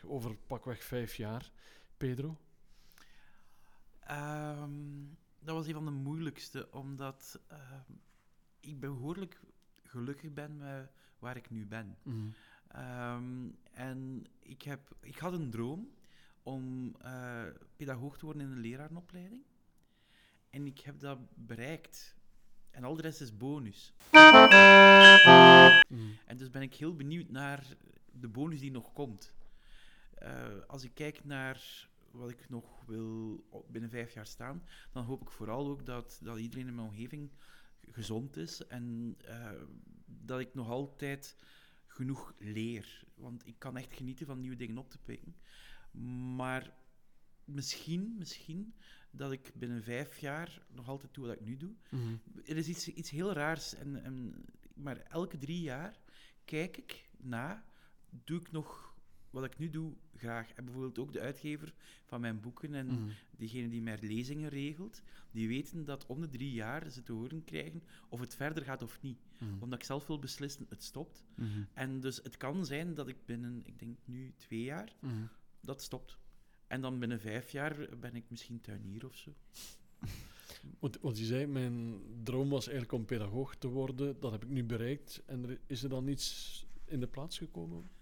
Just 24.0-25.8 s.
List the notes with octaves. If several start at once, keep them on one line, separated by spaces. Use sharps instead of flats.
D#4 D7 F#7
A3 C4
G3 G#6 E7
G#6 F#7 G7
C3 F3